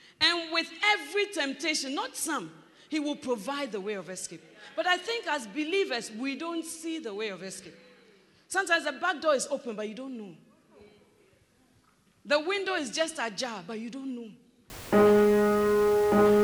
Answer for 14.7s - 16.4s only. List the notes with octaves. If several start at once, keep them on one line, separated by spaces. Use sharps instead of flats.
G#3
G#3